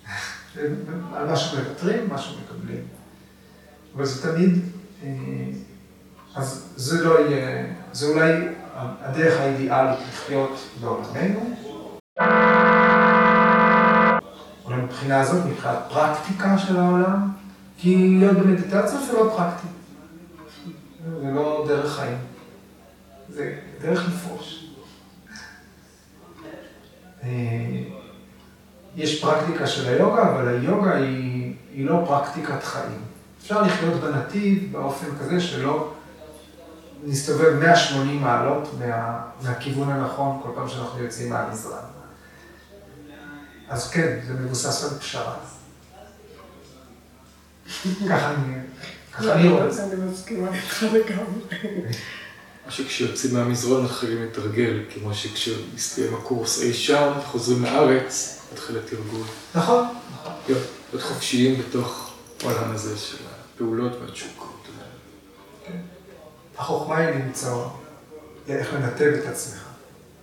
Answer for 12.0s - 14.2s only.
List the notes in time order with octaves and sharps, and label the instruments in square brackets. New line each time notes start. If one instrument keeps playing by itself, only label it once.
[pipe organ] F3 G3 A3 B4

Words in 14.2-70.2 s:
אולי מבחינה הזאת, מבחינת פרקטיקה של העולם, כי להיות במדיטציה זה לא פרקטי, זה לא דרך חיים, זה דרך לפרוש. אה, יש פרקטיקה של היוגה, אבל היוגה היא, היא לא פרקטיקת חיים. אפשר לחיות בנתיב באופן כזה שלא נסתובב 180 מעלות מה, מהכיוון הנכון כל פעם שאנחנו יוצאים מהמזרח. אז כן, זה מבוסס על פשרה. ככה אני, ככה אני רואה את זה. אני מסכימה איתך לגמרי. שכשיוצאים מהמזרון מתחילים לתרגל, כמו שכשמסתיים הקורס אי שם, חוזרים לארץ, מתחיל התרגול. נכון, נכון. להיות חופשיים בתוך העולם הזה של הפעולות והתשוקות. החוכמה היא למצוא איך לנתב את עצמך,